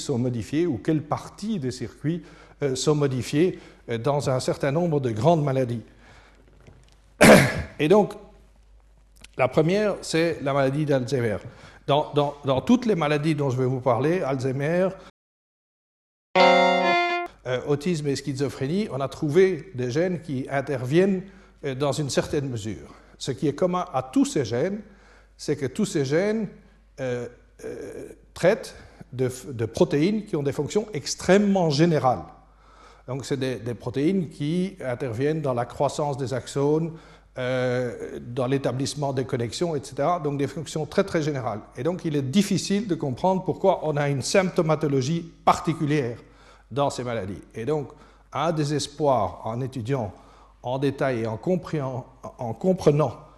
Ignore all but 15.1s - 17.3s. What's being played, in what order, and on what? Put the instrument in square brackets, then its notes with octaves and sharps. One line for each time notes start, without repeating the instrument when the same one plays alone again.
[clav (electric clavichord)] F#3 C4 [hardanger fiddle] F5 A#5
[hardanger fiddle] F4